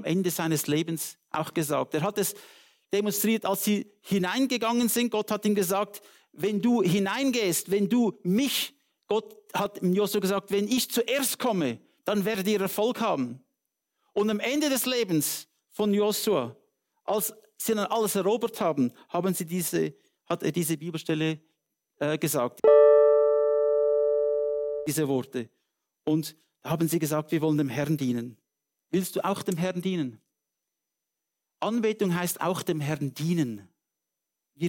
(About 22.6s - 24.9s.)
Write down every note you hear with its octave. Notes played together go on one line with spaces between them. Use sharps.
A4 D5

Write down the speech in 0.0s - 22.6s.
Ende seines Lebens auch gesagt. Er hat es demonstriert, als sie hineingegangen sind. Gott hat ihm gesagt, wenn du hineingehst, wenn du mich, Gott hat Josua gesagt, wenn ich zuerst komme, dann werdet ihr Erfolg haben. Und am Ende des Lebens von Josua, als sie dann alles erobert haben, haben sie diese, hat er diese Bibelstelle äh, gesagt,